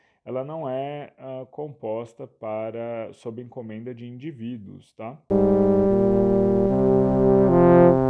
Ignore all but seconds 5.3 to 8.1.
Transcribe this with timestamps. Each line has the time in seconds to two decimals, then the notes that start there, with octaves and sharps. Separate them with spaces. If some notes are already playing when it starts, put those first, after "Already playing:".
Already playing: G#2 G3
5.89 A#2
6.69 C3
7.49 F3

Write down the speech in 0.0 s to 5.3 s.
ela não é uh, composta para sob encomenda de indivíduos, tá?